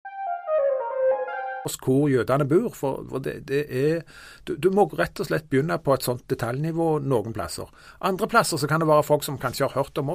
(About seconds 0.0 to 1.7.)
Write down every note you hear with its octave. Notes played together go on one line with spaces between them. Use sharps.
G5
F5
D#5
C#5
C5
A#4
C5
G#5
F5
G5